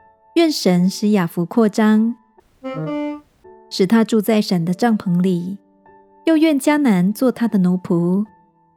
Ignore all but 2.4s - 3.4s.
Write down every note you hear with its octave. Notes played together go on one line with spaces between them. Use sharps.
C4
D#3
D4